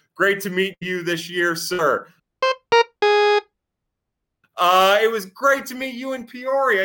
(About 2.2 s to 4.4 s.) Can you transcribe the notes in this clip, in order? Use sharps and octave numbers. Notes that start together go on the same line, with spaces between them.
C5
A#4
G#4